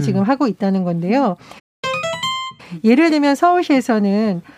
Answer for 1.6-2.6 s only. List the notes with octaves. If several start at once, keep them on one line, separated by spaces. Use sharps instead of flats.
C5
D#6
E5
B5
C6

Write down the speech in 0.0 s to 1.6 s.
지금 하고 있다는 건데요.